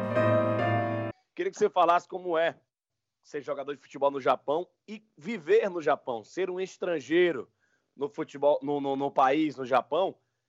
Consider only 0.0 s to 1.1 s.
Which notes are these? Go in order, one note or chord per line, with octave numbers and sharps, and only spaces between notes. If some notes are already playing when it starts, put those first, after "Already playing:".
Already playing: A2 G3 A#3 C5 D#5
D5
A2 C5 D#5
A2 D5 F5